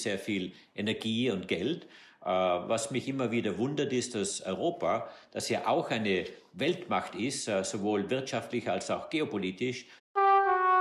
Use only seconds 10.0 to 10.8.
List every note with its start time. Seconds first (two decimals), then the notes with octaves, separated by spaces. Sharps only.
10.16 G4
10.46 F#4